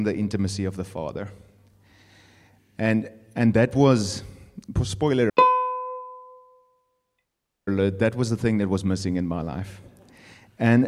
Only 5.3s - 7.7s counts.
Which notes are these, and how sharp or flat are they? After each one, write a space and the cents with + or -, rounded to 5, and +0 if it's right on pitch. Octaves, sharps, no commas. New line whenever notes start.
B4 +40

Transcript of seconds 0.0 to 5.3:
the intimacy of the Father. And, and that was, spoiler